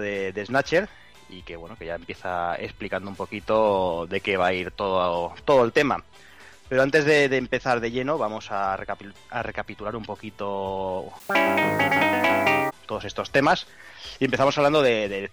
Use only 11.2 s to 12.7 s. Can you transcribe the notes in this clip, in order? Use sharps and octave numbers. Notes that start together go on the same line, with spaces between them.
G3
C#4 E4
G2
D#4
G#1
G2 C#4
C#4
G2
D#4
B3
C#4 E4
G2
C#3 D#4 G4